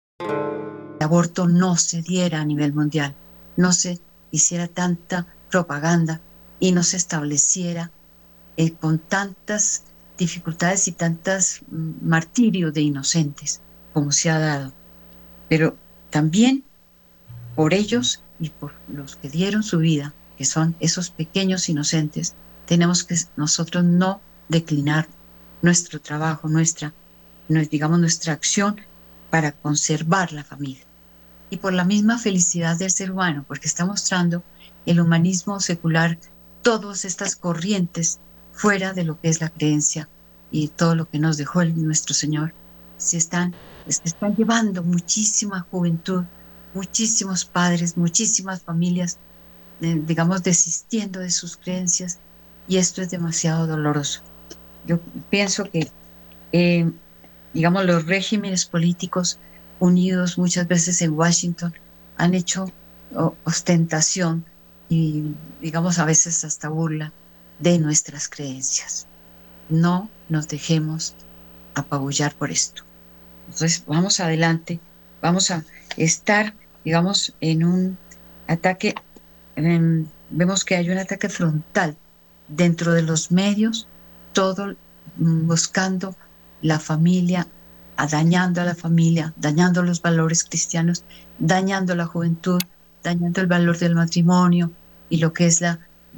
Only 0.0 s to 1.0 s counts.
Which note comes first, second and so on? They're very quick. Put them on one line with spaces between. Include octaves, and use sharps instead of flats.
F3 G#2 D3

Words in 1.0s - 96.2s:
aborto no se diera a nivel mundial, no se hiciera tanta propaganda y no se estableciera eh, con tantas dificultades y tantas mm, martirios de inocentes como se ha dado. Pero también por ellos y por los que dieron su vida, que son esos pequeños inocentes, tenemos que nosotros no declinar nuestro trabajo, nuestra, digamos, nuestra acción para conservar la familia. Y por la misma felicidad del ser humano, porque está mostrando el humanismo secular, todas estas corrientes fuera de lo que es la creencia y todo lo que nos dejó nuestro Señor, se están, se están llevando muchísima juventud, muchísimos padres, muchísimas familias eh, digamos, desistiendo de sus creencias y esto es demasiado doloroso. Yo pienso que, eh, digamos, los regímenes políticos unidos muchas veces en Washington han hecho ostentación y, digamos, a veces hasta burla de nuestras creencias. No nos dejemos apabullar por esto. Entonces, vamos adelante, vamos a estar, digamos, en un ataque, vemos que hay un ataque frontal dentro de los medios, todo mm, buscando la familia, dañando a la familia, dañando los valores cristianos, dañando la juventud, dañando el valor del matrimonio y lo que es la